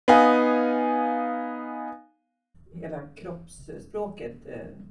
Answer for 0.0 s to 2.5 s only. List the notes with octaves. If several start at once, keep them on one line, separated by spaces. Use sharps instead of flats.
B3 D#4 F5 G#5